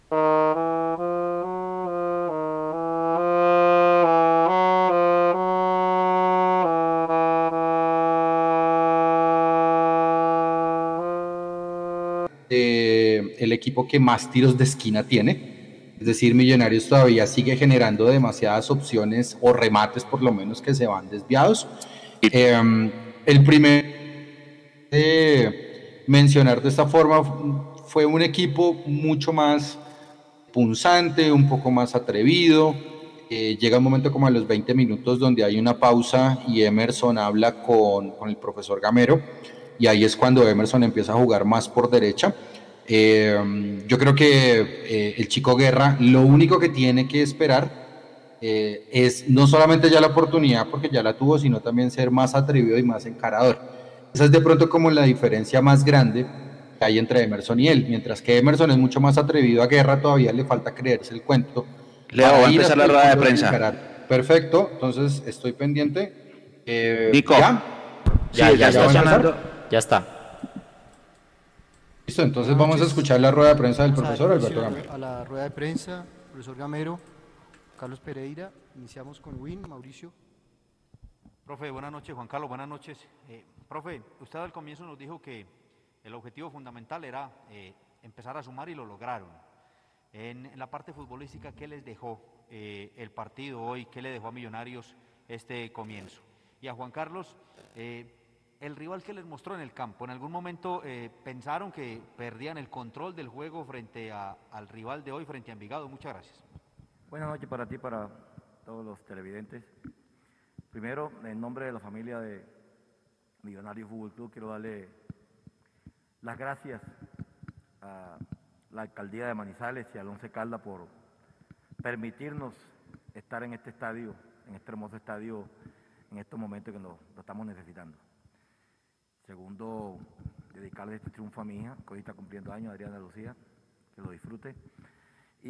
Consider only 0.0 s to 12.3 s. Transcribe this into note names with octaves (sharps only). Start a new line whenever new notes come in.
D#3
E3
F3
F#3
F3
D#3
E3
F3
E3
F#3
F3
F#3
E3
E3
E3
F3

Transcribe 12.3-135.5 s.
de el equipo que más tiros de esquina tiene. Es decir, Millonarios todavía sigue generando demasiadas opciones o remates por lo menos que se van desviados. Eh, el primer de mencionar de esta forma fue un equipo mucho más punzante, un poco más atrevido, eh, llega un momento como a los 20 minutos donde hay una pausa y Emerson habla con, con, el profesor Gamero y ahí es cuando Emerson empieza a jugar más por derecha. Eh, yo creo que eh, el chico Guerra lo único que tiene que esperar eh, es no solamente ya la oportunidad porque ya la tuvo, sino también ser más atrevido y más encarador. Esa es de pronto como la diferencia más grande que hay entre Emerson y él. Mientras que Emerson es mucho más atrevido a Guerra, todavía le falta creerse el cuento Leo, va a empezar la rueda de prensa. Perfecto, entonces estoy pendiente. Eh, Nico. ¿Ya? Ya, sí, ya, ya, está sonando. Ya está. Listo, entonces vamos a escuchar la rueda de prensa del profesor Alberto Gamero. A la rueda de prensa, profesor Gamero, Carlos Pereira, iniciamos con Win, Mauricio. Profe, buenas noches, Juan Carlos, buenas noches. Eh, profe, usted al comienzo nos dijo que el objetivo fundamental era eh, empezar a sumar y lo lograron. En, en, la parte futbolística, ¿qué les dejó eh, el partido hoy? ¿Qué le dejó a Millonarios este comienzo? Y a Juan Carlos, eh, el rival que les mostró en el campo, ¿en algún momento eh, pensaron que perdían el control del juego frente a, al rival de hoy, frente a Envigado? Muchas gracias. Buenas noches para ti, para todos los televidentes. Primero, en nombre de la familia de Millonarios Fútbol Club, quiero darle las gracias a la alcaldía de Manizales y Alonso Calda por permitirnos estar en este estadio, en este hermoso estadio, en estos momentos que lo estamos necesitando. Segundo, dedicarle este triunfo a mi hija, que hoy está cumpliendo años, Adriana Lucía, que lo disfrute. Y